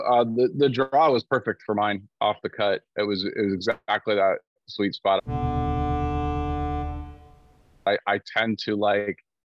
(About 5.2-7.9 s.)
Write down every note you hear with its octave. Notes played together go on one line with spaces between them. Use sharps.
D#1 C#2 B2 D3